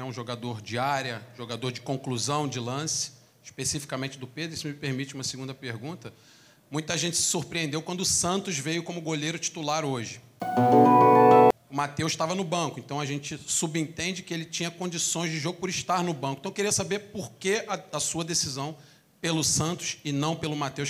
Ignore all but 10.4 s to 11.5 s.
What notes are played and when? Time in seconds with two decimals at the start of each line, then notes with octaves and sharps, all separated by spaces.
10.42 F#5
10.57 B2
10.72 D3
10.85 B4
11.01 F#4
11.15 A5
11.31 E5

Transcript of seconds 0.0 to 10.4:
Um jogador de área, jogador de conclusão de lance, especificamente do Pedro. Isso me permite uma segunda pergunta. Muita gente se surpreendeu quando o Santos veio como goleiro titular hoje.